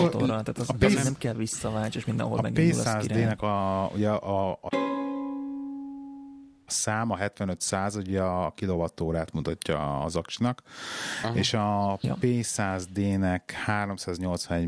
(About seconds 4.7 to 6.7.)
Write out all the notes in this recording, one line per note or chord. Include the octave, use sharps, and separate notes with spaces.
C#4 B4 C5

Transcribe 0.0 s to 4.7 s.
motorral, tehát az, a az P- nem kell visszaválts, és mindenhol a megindul, az király. P100D-nek a, ugye a, a